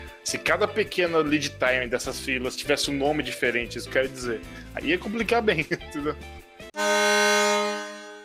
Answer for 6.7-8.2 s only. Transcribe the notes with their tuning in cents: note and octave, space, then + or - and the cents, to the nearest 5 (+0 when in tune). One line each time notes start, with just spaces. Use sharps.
G#3 +5 D#4 -25